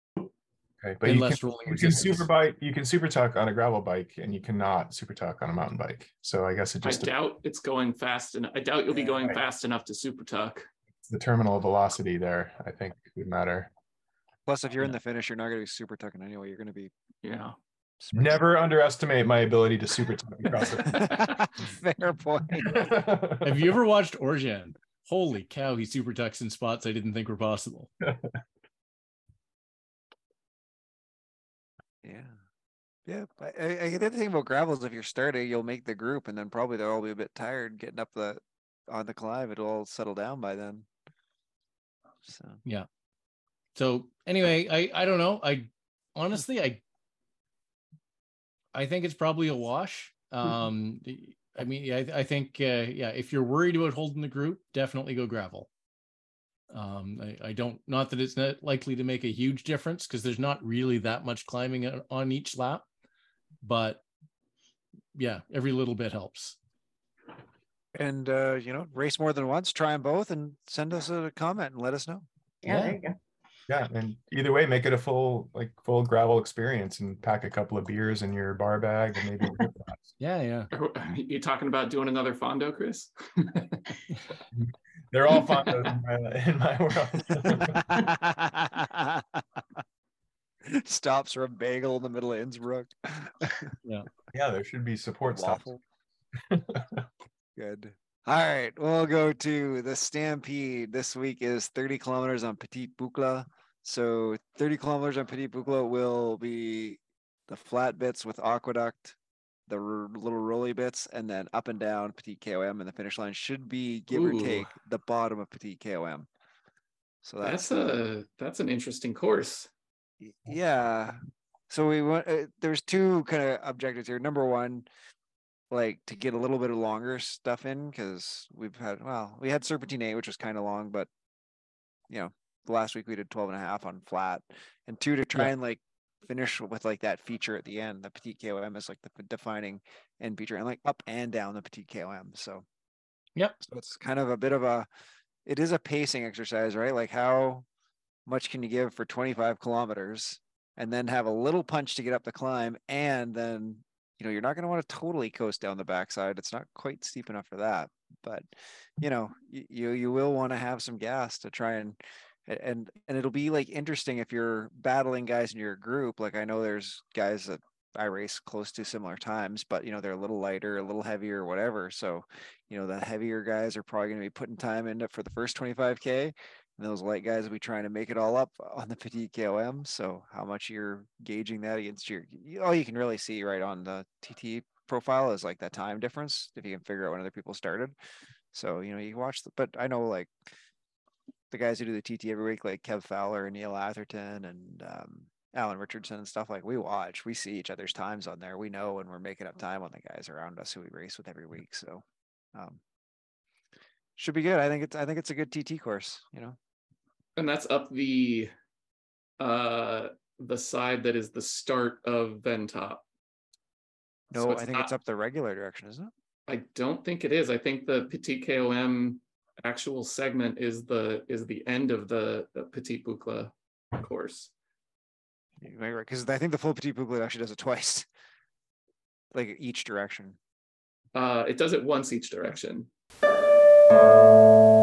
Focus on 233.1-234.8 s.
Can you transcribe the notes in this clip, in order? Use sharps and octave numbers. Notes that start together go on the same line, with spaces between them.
D5
A2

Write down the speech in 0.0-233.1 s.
Okay, but And you less can, rolling you can super bike, you can super tuck on a gravel bike, and you cannot super tuck on a mountain bike. So I guess it I just doubt it's going fast, and I doubt you'll be going right. fast enough to super tuck. the terminal velocity there. I think would matter. Plus, if you're in the finish, you're not going to be super tucking anyway. You're going to be Yeah. Never underestimate my ability to super tuck across it. fair point. Have you ever watched Orjan? Holy cow, he super tucks in spots I didn't think were possible. Yeah. Yeah. I, I, the other thing about gravel is if you're starting, you'll make the group and then probably they'll all be a bit tired getting up the on the climb. It'll all settle down by then. So yeah. So anyway, I I don't know. I honestly I I think it's probably a wash. Um I mean, I, I think uh, yeah, if you're worried about holding the group, definitely go gravel. Um, I, I don't not that it's not likely to make a huge difference because there's not really that much climbing on- on each lap, but yeah, every little bit helps. and uh, you know, race more than once, try them both and send us a comment and let us know. Yeah, there you go. Yeah, and either way, make it a full like full gravel experience, and pack a couple of beers in your bar bag, and maybe. a. Yeah, yeah. Oh, Are you talking about doing another Fondo, Chris? They're all fun in my, in my world. Stops for a bagel in the middle of Innsbruck. Yeah, yeah there should be support stops. Good. All right, we'll go to the Stampede. This week is 30 kilometers on Petit Boucle. So 30 kilometers on Petit Boucle will be the flat bits with aqueduct, the r- little rolly bits, and then up and down Petit KOM, and the finish line should be give or take the bottom of Petit KOM. So that's, That's a that's an interesting course. Yeah so we went. uh, there's two kind of objectives here number one like to get a mm-hmm. little bit of longer stuff in because we've had well we had serpentine 8 which was kind of long but you know last week we did 12 and a half on flat and two to try Yeah. and like finish with like that feature at the end the petite kom is like the defining end feature and like up and down the petite kom so Yep. so it's kind of a bit of a it is a pacing exercise right like how much can you give for 25 kilometers and then have a little punch to get up the climb and then you know you're not going to want to totally coast down the backside it's not quite steep enough for that but you know you you will want to have some gas to try and and and it'll be like interesting if you're battling guys in your group like i know there's guys that i race close to similar times but you know they're a little lighter a little heavier whatever so you know the heavier guys are probably going to be putting time into for the first 25k and those light guys will be trying to make it all up on the petite KOM. So how much you're gauging that against your all you can really see right on the TT profile is like that time difference if you can figure out when other people started. So you know you watch the but I know like the guys who do the TT every week, like Kev Fowler and Neil Atherton and um, Alan Richardson and stuff like we watch, we see each other's times on there. We know when we're making up time on the guys around us who we race with every week. So um should be good. I think it's I think it's a good TT course, you know. And that's up the uh the side that is the start of Ventop. No, So I think it's up the regular direction, isn't it? I don't think it is. I think the Petit KOM actual segment is the is the end of the, the Petit Boucle course. You might be right because I think the full petit boucle actually does it twice, like each direction. Uh, it does it once each direction,